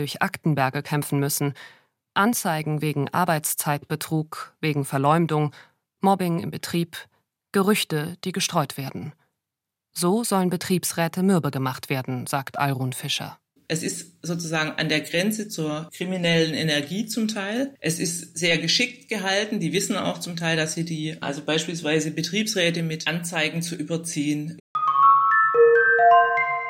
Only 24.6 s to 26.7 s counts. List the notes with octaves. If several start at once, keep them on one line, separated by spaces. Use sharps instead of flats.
D#6
C#6
E6
A6
A#4
G6
F5
C6
C7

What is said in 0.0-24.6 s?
durch Aktenberge kämpfen müssen, Anzeigen wegen Arbeitszeitbetrug, wegen Verleumdung, Mobbing im Betrieb, Gerüchte, die gestreut werden. So sollen Betriebsräte mürbe gemacht werden, sagt Alrun Fischer. Es ist sozusagen an der Grenze zur kriminellen Energie zum Teil. Es ist sehr geschickt gehalten. Die wissen auch zum Teil, dass sie die, also beispielsweise Betriebsräte mit Anzeigen zu überziehen,